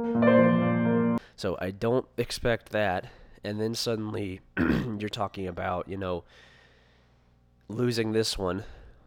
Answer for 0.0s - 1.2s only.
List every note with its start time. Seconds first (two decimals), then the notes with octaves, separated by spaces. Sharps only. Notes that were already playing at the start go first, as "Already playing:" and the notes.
Already playing: A#3
0.15 A#2
0.22 D5
0.27 C5
0.38 F3
0.61 A#2
0.85 A#3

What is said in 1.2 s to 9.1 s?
So I don't expect that, and then suddenly you're talking about you know losing this one,